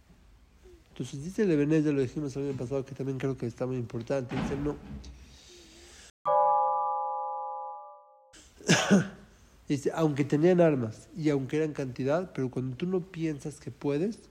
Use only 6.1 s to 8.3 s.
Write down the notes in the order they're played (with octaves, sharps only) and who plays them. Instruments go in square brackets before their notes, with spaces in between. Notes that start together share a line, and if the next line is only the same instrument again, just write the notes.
[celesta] C5 D5 G#5 B5 D6